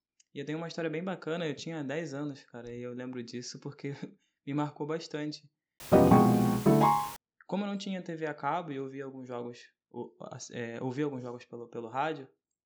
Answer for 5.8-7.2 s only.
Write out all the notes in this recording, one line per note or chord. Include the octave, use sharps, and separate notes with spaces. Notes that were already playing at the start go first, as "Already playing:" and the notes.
E1 F#2 F3 B3 G4 D#5
C2 B2 F3 G#3 G5 C#6
D3 A3 E4 A4
G#5 A#5 C6 C#6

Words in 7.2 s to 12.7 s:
Como eu não tinha TV a cabo e ouvia alguns jogos, ou, é, ouvia alguns jogos pelo, pelo rádio,